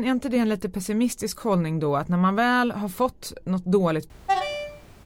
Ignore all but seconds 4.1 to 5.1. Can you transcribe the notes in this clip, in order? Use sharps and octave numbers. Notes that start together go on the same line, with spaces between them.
G4
F#4
D5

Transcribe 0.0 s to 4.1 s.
är inte det en lite pessimistisk hållning då att när man väl har fått något dåligt